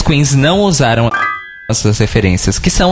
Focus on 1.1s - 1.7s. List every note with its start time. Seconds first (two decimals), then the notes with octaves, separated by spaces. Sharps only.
1.11 D6
1.14 G6
1.17 G#6
1.19 D#6
1.22 B6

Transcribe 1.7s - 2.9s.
essas referências, que são